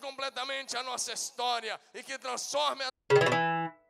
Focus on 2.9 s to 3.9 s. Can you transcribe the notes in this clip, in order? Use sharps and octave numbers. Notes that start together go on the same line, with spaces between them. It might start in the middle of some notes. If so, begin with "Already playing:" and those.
C#3
D#3
E3
B2
E3